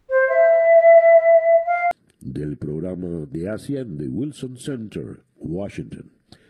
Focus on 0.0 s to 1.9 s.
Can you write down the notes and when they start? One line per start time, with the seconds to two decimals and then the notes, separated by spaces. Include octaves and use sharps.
0.10 C5
0.29 E5
1.66 F5